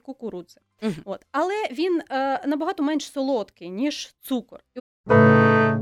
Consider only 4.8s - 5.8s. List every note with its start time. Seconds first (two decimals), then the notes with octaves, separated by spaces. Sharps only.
5.10 A2 C#3 A3 D#4 B4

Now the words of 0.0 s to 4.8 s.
кукурудзи. Мгм. От. Але він е, набагато менш солодкий, ніж цукор. І